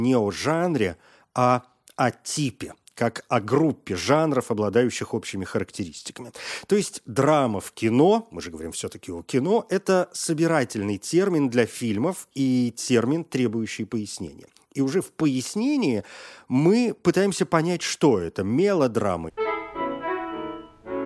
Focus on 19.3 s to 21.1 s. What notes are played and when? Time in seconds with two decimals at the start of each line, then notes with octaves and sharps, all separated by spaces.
19.38 A4
19.45 E4 G#4
19.73 E2 C#3 F#3 B3 E4
20.01 E4
20.08 F#4
20.15 E4
20.30 D#2 D#3 A3 D#4
20.85 A2 F#3 C#4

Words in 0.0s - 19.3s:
не о жанре, а о типе как о группе жанров, обладающих общими характеристиками. То есть драма в кино, мы же говорим все-таки о кино, это собирательный термин для фильмов и термин, требующий пояснения. И уже в пояснении мы пытаемся понять, что это– мелодрама